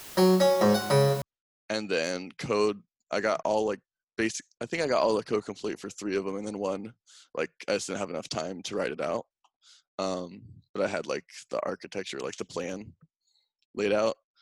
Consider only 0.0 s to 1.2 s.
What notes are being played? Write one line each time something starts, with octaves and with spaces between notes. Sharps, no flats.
F#3
C#4
G#2
F#5
C#3